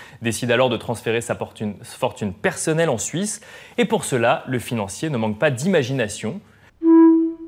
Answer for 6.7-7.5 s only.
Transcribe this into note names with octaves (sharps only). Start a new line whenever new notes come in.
E4